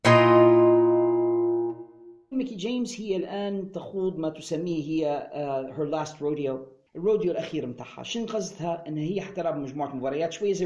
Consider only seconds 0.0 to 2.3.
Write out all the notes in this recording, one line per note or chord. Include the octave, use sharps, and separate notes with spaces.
A#2 E4 F4 D#5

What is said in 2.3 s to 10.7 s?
لميكي جيمس هي الآن تخوض ما تسميه هي her last rodeo الروديو الأخير متاعها شنو قصدها؟ إن هي حتلعب مجموعة مباريات شوية زي